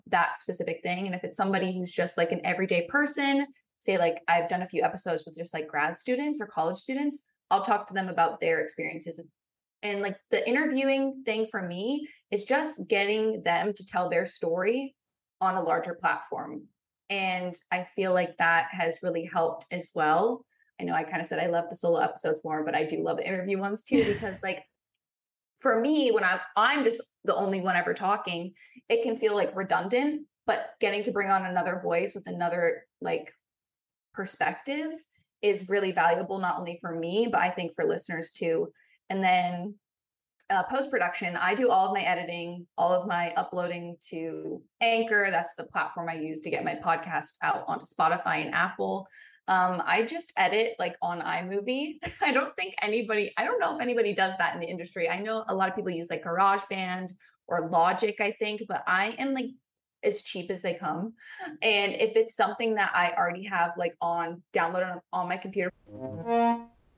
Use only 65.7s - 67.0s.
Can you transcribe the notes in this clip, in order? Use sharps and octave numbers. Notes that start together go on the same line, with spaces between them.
G#2
C3
G#2
E3
A#3